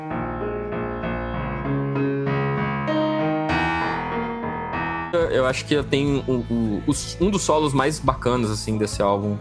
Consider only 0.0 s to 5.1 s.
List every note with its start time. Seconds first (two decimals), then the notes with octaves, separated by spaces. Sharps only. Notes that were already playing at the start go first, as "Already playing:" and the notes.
Already playing: D#3
0.10 A#1
0.41 G#3
0.72 A#1
1.03 A#1
1.34 C#2
1.65 C#3
1.95 C#3
2.26 C#2
2.57 C#2
2.87 D#4
3.19 D#3
3.49 E2
3.81 E1
4.12 A#3
4.43 E1
4.73 E2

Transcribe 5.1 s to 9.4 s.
Eu acho que tem um, um- um dos solos mais bacanas, assim, desse álbum.